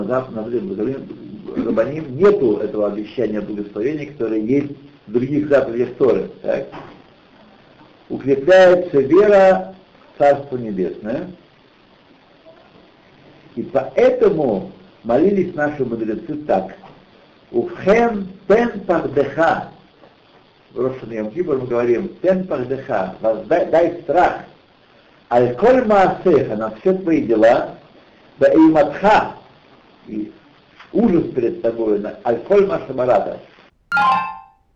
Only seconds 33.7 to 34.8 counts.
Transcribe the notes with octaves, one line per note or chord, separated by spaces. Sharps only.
F6
G#5
C6
G5
A5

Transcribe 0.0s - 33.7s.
заповеди Рабаним нету этого обещания благословения, которое есть в других заповедях Торы. Так? Укрепляется вера в Царство Небесное, и поэтому молились наши мудрецы так. Ухем пен пардеха. В Рошан Кибур мы говорим, пен пардеха, дай, дай страх. Аль-коль маасеха, на все твои дела, да эйматха, и ужас перед тобой, аль-коль машамарата,